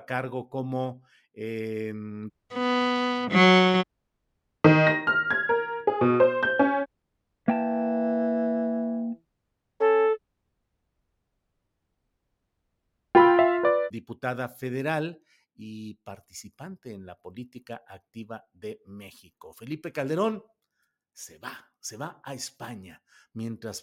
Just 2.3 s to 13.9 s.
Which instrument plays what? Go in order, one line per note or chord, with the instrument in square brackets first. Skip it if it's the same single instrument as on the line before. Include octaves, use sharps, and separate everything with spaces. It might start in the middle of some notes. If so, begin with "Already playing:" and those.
[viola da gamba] B3
F#3
[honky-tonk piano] D#3
A#6
F6
G#6
A#4
G#4
B2
C5
G6
C#4
[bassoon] E3 [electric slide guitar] A#3 G5 A5
[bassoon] C#4 [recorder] A4
[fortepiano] F4 [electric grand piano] G5 B5 E6
[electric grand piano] E5 F5
B4 D5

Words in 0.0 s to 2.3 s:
cargo como em,